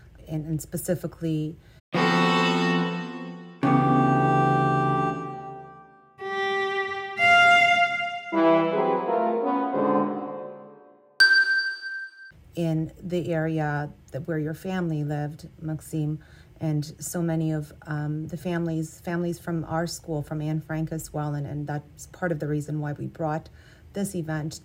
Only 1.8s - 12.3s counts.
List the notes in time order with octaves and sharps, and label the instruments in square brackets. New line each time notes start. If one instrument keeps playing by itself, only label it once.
[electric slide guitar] F3 B3 C4 [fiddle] F#4 A4
[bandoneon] D2 G4 [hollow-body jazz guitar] C#3 E3 B3
[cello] G4
F5
[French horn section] E3 G3 E4
F#3 C4 G4 G#4 B4
A3 F4 A#4
B3 C#4
A#2 D3 D#3 G#3 F#4 C5
[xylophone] G6